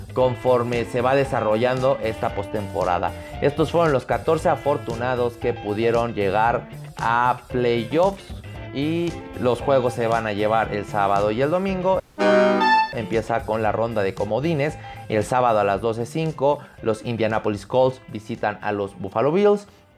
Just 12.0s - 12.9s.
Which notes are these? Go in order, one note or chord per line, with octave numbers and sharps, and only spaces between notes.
B2 G3 D#4
A5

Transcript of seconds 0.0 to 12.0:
conforme se va desarrollando esta postemporada. Estos fueron los 14 afortunados que pudieron llegar a playoffs y los juegos se van a llevar el sábado y el domingo.